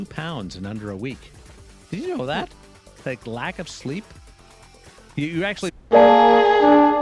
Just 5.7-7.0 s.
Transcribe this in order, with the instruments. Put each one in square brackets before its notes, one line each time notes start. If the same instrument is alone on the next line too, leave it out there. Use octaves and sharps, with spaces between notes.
[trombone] A#3 [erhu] G#4 [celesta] A#4 D5 A5
[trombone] D4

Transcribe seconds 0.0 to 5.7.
pounds in under a week. Did you know that? Like lack of sleep, you, you actually